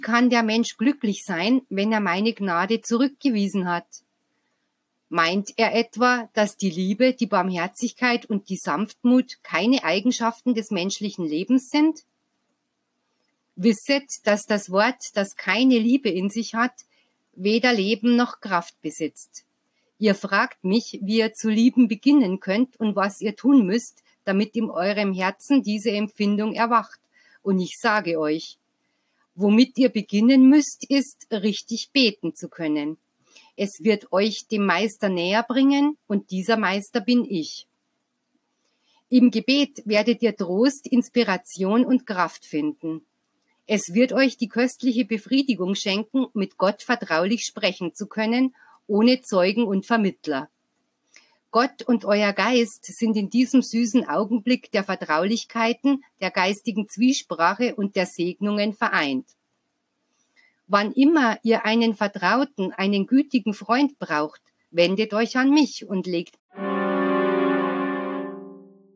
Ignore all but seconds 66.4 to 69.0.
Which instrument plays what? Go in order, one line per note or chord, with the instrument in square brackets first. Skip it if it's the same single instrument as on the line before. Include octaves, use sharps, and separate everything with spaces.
[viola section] F3 G3 C#4 F#4 C5 D5